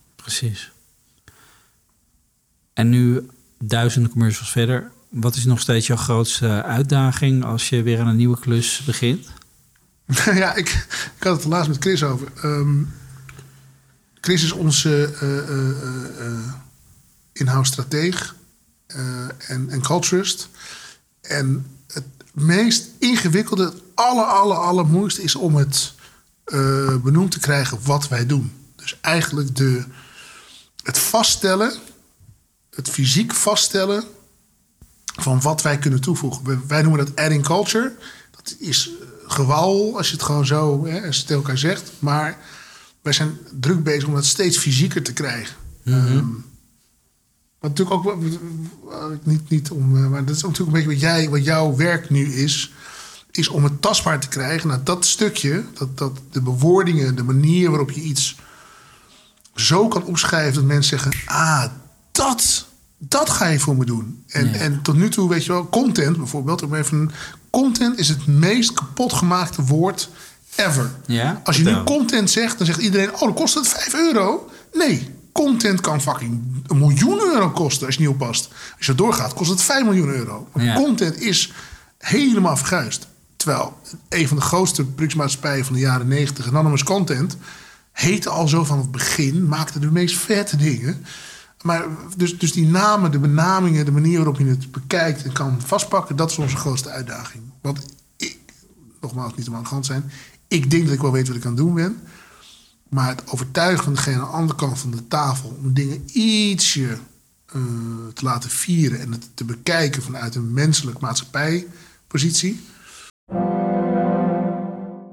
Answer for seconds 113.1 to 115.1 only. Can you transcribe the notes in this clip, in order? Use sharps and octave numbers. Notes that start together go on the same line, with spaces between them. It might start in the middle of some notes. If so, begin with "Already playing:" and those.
F3 G3 B3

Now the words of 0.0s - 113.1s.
Precies. En nu duizenden commercials verder. Wat is nog steeds jouw grootste uitdaging als je weer aan een nieuwe klus begint? ja, ik, ik had het laatst met Chris over. Ehm, Chris is onze in-house strateeg en, en culturist. En het meest ingewikkelde, het aller, aller, allermoeilijkste is om het benoemd te krijgen wat wij doen. Dus eigenlijk de, het vaststellen, het fysiek vaststellen van wat wij kunnen toevoegen. Wij- noemen dat adding culture. Dat is eh, gewauwel als je het gewoon zo hè, als je het tegen elkaar zegt. Maar wij zijn druk bezig om dat steeds fysieker te krijgen. Ehm, wat natuurlijk ook niet, niet om, eh, maar dat is natuurlijk een beetje wat, jij, wat jouw werk nu is. Is om het tastbaar te krijgen. Nou, dat stukje, dat, dat de bewoordingen, de manier waarop je iets zo kan opschrijven dat mensen zeggen: Ah, dat, dat ga je voor me doen. En, Ja. en tot nu toe, weet je wel, content bijvoorbeeld. Om even, content is het meest kapotgemaakte woord ever. Ja? Als je nu content zegt, dan zegt iedereen: Oh, dan kost het 5 euro. Nee, content kan fucking een miljoen euro kosten als je niet oppast. Als je doorgaat, kost het 5 miljoen euro. Maar Ja. Content is helemaal verguisd. Terwijl een van de grootste productiemaatschappijen van de jaren 90, Anonymous Content, heette al zo van het begin, maakte de meest vette dingen. Maar dus, dus die namen, de benamingen, de manier waarop je het bekijkt en kan vastpakken, dat is onze grootste uitdaging. Want ik, nogmaals, niet om aan de hand zijn, ik denk dat ik wel weet wat ik aan het doen ben. Maar het overtuigen van degene aan de andere kant van de tafel om dingen ietsje eh, te laten vieren en het te bekijken vanuit een menselijk maatschappijpositie,